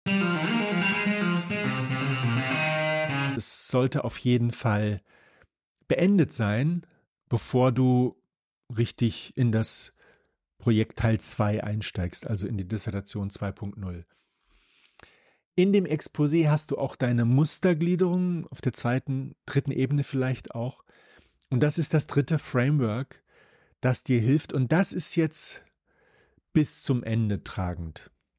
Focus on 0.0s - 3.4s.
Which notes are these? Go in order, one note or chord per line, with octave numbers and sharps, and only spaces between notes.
G3
F3
D#3
A#3
G#3
F3
G3
G#3
G#3
F3
G#3
C3
C3
C#3
C3
A#2
C3
D#3
C#3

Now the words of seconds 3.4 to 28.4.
Es sollte auf jeden Fall beendet sein, bevor du richtig in das Projekt Teil 2 einsteigst, also in die Dissertation 2.0. In dem Exposé hast du auch deine Mustergliederung, auf der zweiten, dritten Ebene vielleicht auch. Und das ist das dritte Framework, das dir hilft. Und das ist jetzt bis zum Ende tragend.